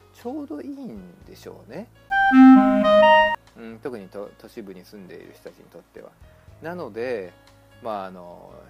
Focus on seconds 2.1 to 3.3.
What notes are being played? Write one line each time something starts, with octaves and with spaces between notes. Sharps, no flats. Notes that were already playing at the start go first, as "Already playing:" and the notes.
G5
C4
G#3
D#5
A#5